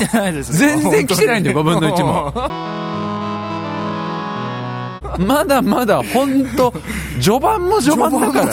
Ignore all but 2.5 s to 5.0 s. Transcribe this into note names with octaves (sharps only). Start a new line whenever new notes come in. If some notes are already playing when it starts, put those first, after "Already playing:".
Already playing: E3 F#4
G#3
G#2
G#2 E4
E4
E3
D4
G#3
C#4
F#3
B2
F#3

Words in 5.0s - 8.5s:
まだまだ本当序盤も序盤だからね。